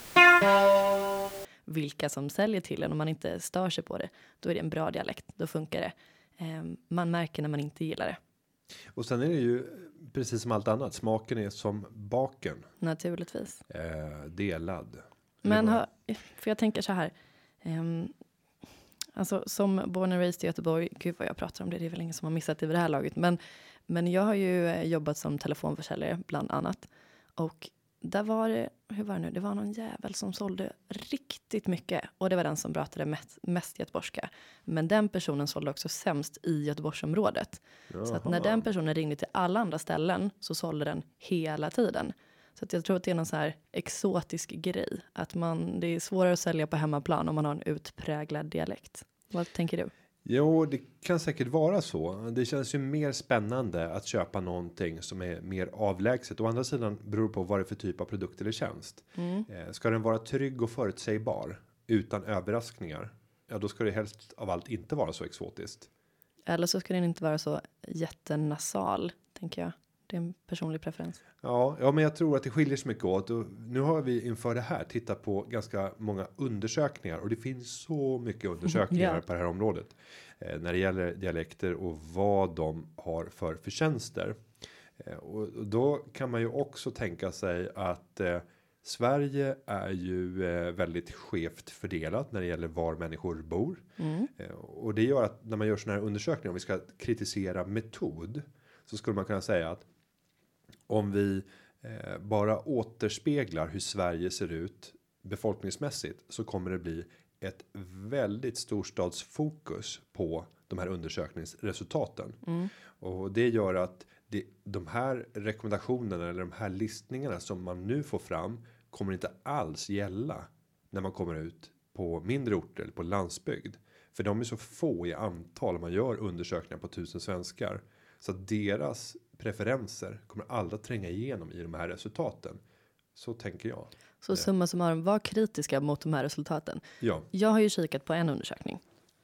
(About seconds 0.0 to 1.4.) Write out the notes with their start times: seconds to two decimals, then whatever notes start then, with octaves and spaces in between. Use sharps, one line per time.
0.16 F4
0.41 G3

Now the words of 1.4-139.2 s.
vilka som säljer till en och man inte stör sig på det, då är det en bra dialekt. Då funkar det. Eh, man märker när man inte gillar det. Och sen är det ju precis som allt annat. Smaken är som baken. Naturligtvis. Eh, delad. Men hör, för jag tänker så här. Um, alltså som born and raised i Göteborg. Gud vad jag pratar om det. Det är väl ingen som har missat det vid det här laget. Men, men jag har ju eh, jobbat som telefonförsäljare bland annat. Och där var det, hur var det nu? Det var någon jävel som sålde riktigt mycket. Och det var den som pratade mest, mest göteborgska. Men den personen sålde också sämst i Göteborgsområdet. Så att när den personen ringde till alla andra ställen så sålde den hela tiden. Så att jag tror att det är någon så här exotisk grej. Att man, det är svårare att sälja på hemmaplan om man har en utpräglad dialekt. Vad tänker du? Jo, det kan säkert vara så. Det känns ju mer spännande att köpa någonting som är mer avlägset. Å andra sidan beror det på vad det är för typ av produkt eller tjänst. Eh, ska den vara trygg och förutsägbar? utan överraskningar. Ja, då ska det helst av allt inte vara så exotiskt. Eller så ska den inte vara så jättenasal, tänker jag. Det är en personlig preferens. Ja, ja, men jag tror att det skiljer sig mycket åt och nu har vi inför det här tittat på ganska många undersökningar och det finns så mycket undersökningar Ja. på det här området eh, när det gäller dialekter och vad de har för förtjänster. Eh, och, och då kan man ju också tänka sig att eh, Sverige är ju eh, väldigt skevt fördelat när det gäller var människor bor. Eh, och det gör att när man gör såna här undersökningar om vi ska kritisera metod så skulle man kunna säga att om vi eh, bara återspeglar hur Sverige ser ut befolkningsmässigt så kommer det bli ett väldigt storstadsfokus på de här undersökningsresultaten. Och det gör att det, de här rekommendationerna eller de här listningarna som man nu får fram kommer inte alls gälla när man kommer ut på mindre orter eller på landsbygd. För de är så få i antal man gör undersökningar på tusen svenskar. Så att deras preferenser kommer aldrig att tränga igenom i de här resultaten. Så tänker jag. Så summa summarum, var kritiska mot de här resultaten. Ja, Jag har ju kikat på en undersökning.